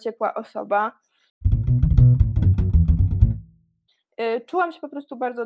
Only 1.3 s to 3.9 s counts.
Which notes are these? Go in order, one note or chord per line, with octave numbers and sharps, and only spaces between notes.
G#2
A2
B2
D#3
C#3
B2
A2
G#2
F#2
F#2
E2
E2
F#2
F#2
A2